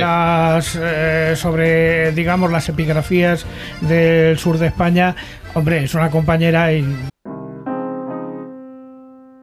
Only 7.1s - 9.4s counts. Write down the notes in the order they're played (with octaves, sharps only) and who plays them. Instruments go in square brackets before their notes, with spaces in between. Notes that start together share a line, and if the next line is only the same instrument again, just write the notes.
[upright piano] C2 C3 D#3
[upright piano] C#3 F3 G#3 D#4 [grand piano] C4
[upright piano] C#3 F3 G#3 D#4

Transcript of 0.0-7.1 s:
las eh, sobre digamos las epigrafías del sur de España, hombre, es una compañera y